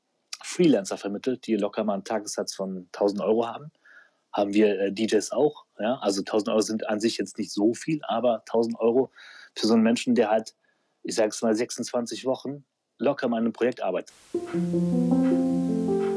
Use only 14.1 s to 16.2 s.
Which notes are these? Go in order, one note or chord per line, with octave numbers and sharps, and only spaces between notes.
F4
F3
F3
B3
C4
F4
F3
A3
G4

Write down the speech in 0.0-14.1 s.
Freelancer vermittelt, die locker mal einen Tagessatz von 1000 Euro haben. Haben wir äh, DJs auch. Ja? Also 1000 Euro sind an sich jetzt nicht so viel, aber 1000 Euro für so einen Menschen, der halt, ich sage es mal, 26 Wochen locker mal an einem Projekt arbeitet.